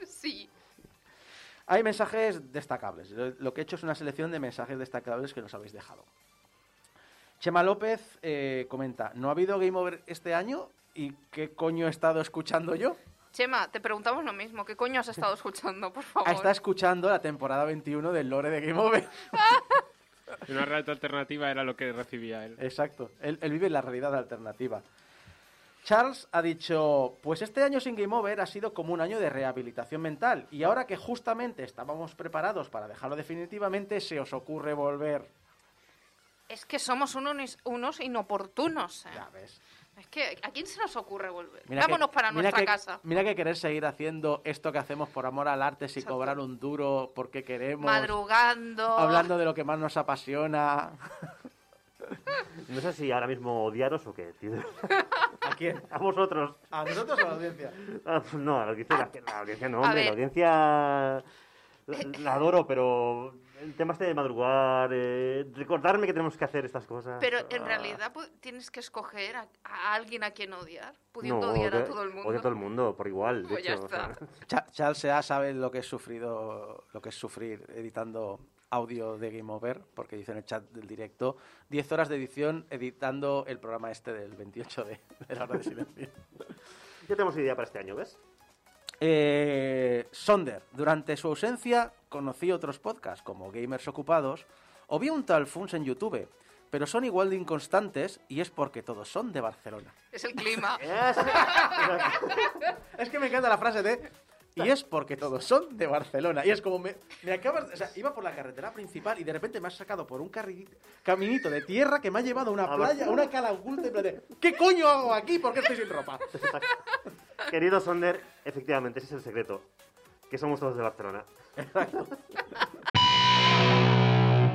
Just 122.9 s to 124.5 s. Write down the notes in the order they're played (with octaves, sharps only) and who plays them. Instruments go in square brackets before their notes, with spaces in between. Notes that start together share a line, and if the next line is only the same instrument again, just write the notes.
[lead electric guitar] B1 B5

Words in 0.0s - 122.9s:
Sí. Hay mensajes destacables. Lo, lo que he hecho es una selección de mensajes destacables que nos habéis dejado. Chema López eh, comenta: ¿No ha habido Game Over este año? ¿Y qué coño he estado escuchando yo? Chema, te preguntamos lo mismo. ¿Qué coño has estado escuchando, por favor? Está escuchando la temporada 21 del lore de Game Over. Una realidad alternativa era lo que recibía él. Exacto. Él, él vive la realidad alternativa. Charles ha dicho, pues este año sin Game Over ha sido como un año de rehabilitación mental y ahora que justamente estábamos preparados para dejarlo definitivamente, se os ocurre volver. Es que somos unos, unos inoportunos. ¿eh? Ya ves. Es que, ¿a quién se nos ocurre volver? Mira Vámonos que- para mira nuestra que- casa. Mira que querer seguir haciendo esto que hacemos por amor al arte sin Exacto. cobrar un duro porque queremos. Madrugando. Hablando de lo que más nos apasiona. No sé si ahora mismo odiaros o qué, tío. ¿A quién? A vosotros. ¿A nosotros o a la audiencia? Ah, no, a la audiencia, la, la audiencia no, A hombre. ver. La audiencia la, la adoro, pero el tema este de madrugar, eh, recordarme que tenemos que hacer estas cosas. Pero en Ah. realidad pu- tienes que escoger a, a alguien a quien odiar, pudiendo No, odiar a todo el mundo. Odio a todo el mundo, por igual, de Pues ya hecho. o sea, está. Cha- Charles Sea sabe lo que es sufrido, lo que es sufrir editando audio de Game Over, porque dice en el chat del directo, 10 horas de edición editando el programa este del 28 de, de la hora de silencio. ya tenemos idea para este año, ¿ves? Eh, Sonder, durante su ausencia conocí otros podcasts como Gamers Ocupados o vi un tal Funs en YouTube, pero son igual de inconstantes y es porque todos son de Barcelona. Es el clima. Es- que me encanta la frase de y es porque todos son de Barcelona. Y es como me, me acabas, o sea, iba por la carretera principal y de repente me has sacado por un carri- caminito de tierra que me ha llevado a una A playa, a Barcelona. una cala oculta de, ¿qué coño hago aquí? ¿Por qué estoy sin ropa? Querido Sonder, efectivamente, ese es el secreto. Que somos todos de Barcelona.